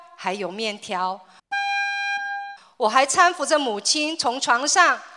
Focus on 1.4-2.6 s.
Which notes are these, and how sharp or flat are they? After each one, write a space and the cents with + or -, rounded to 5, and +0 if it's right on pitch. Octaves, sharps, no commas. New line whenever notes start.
G5 +40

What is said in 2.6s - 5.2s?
我还搀扶着母亲从床上